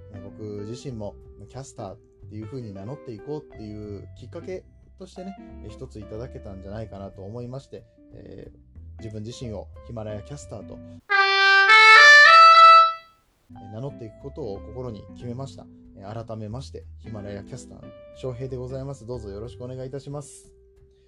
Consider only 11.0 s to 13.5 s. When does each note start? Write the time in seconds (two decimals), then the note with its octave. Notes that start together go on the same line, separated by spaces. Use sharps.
11.11 G4
11.68 A4
11.96 D5
12.26 E5
12.55 E5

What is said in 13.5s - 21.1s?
名乗っていくことを心に決めました。改めまして、ヒマラヤキャスターの翔平でございます。どうぞよろしくお願いいたします。